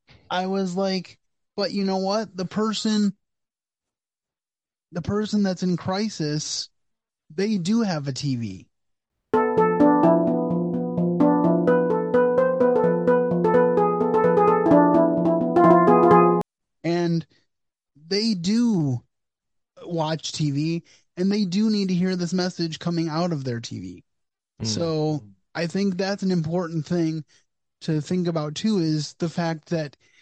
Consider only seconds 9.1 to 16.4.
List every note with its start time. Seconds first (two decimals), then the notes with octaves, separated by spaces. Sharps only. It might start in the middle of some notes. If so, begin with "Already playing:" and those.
9.34 B3 A4
9.57 F3 A4
9.80 B3 D4
10.03 F3 E4
10.27 B3
10.50 F3
10.74 B3
10.98 F3
11.20 B3 D4
11.44 F3 E4
11.67 B3 B4
11.90 F3 A4
12.14 B3 B4
12.37 F3 C5
12.60 B3 B4
12.76 A4
12.83 F3 B4
13.07 B3 B4
13.31 F3
13.44 A4
13.54 B3 B4
13.77 F3 G#4
14.00 B3 A4
14.14 A4
14.24 F3 B4
14.37 G#4
14.47 B3 A4
14.66 E4
14.71 F3 D4
14.94 B3 E4
15.17 F3
15.25 E4
15.41 B3
15.56 F4
15.64 F3 E4
15.70 F4
15.87 B3 G#4
16.03 F4
16.11 F3 G#4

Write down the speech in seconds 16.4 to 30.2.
and they do watch TV and they do need to hear this message coming out of their TV. Mm. So I think that's an important thing to think about too is the fact that